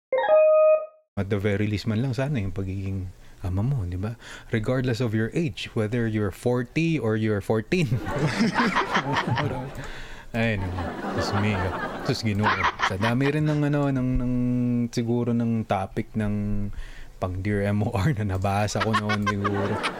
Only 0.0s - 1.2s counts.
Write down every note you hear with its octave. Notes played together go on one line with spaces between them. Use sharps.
C5
A#5
G#5
D#5